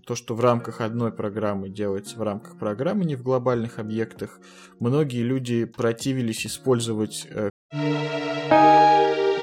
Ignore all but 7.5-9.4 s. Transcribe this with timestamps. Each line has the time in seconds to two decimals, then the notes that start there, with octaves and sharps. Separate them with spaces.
7.69 D3 A#4 E5
8.51 D#4 G4 A#4 G#5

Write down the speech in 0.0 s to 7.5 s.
то, что в рамках одной программы делается в рамках программы, не в глобальных объектах, многие люди противились использовать э,